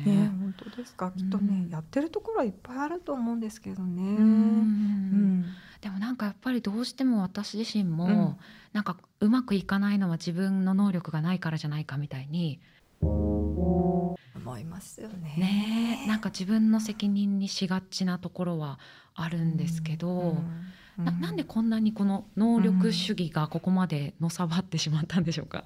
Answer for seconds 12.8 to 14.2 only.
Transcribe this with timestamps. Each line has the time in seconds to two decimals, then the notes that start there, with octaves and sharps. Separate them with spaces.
13.03 D#2 G#2
13.57 F3 F#3